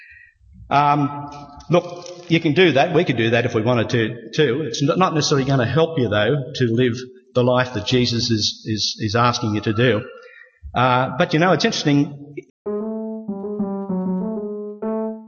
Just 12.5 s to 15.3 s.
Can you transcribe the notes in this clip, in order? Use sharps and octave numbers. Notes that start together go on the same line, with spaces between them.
G#3
A3
G3
G#3
G3
F#3
F#3
A3
G#3
A3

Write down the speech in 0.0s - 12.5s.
Um, look, you can do that. We could do that if we wanted to too. It's not necessarily going to help you though to live the life that Jesus is, is, is asking you to do. Uh, but you know, it's interesting.